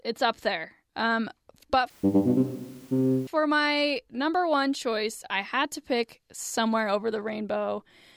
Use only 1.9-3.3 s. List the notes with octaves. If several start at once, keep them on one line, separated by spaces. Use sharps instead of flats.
G2
G2
B2
C3
C3